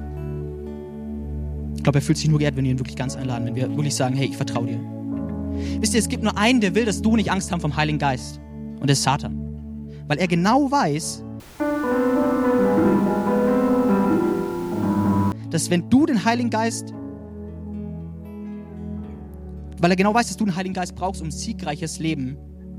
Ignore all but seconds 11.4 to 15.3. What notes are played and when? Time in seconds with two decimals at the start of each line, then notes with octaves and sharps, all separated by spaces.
11.60 D4
11.83 B3
11.91 C4
12.16 D4
12.22 C4
12.43 B3
12.58 G3
12.65 G#3
12.77 F3
12.85 G3
13.06 G#3
13.27 B3
13.47 C4
13.68 B3
13.89 G3
14.04 G3
14.10 F3
14.72 G#2
14.83 G2
15.05 G2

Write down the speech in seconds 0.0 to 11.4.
Ich glaube, er fühlt sich nur geehrt, wenn wir ihn wirklich ganz einladen, wenn wir wirklich sagen, hey, ich vertraue dir. Wisst ihr, es gibt nur einen, der will, dass du nicht Angst haben vom Heiligen Geist. Und das ist Satan. Weil er genau weiß,